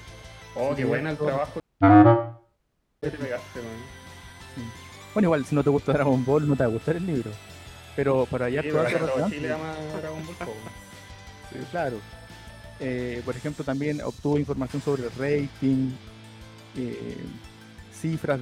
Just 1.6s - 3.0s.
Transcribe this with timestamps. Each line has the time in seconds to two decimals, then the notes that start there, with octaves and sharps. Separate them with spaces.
1.82 G2
1.89 G#2
2.04 A#2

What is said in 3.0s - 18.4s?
que te pegaste, man. Bueno, igual, si no te gusta Dragon Ball, no te va a gustar el libro. Pero para allá Sí, pero Chile ama Dragon Ball, sí, claro. eh, por ejemplo, también obtuvo información sobre el rating, eh, cifras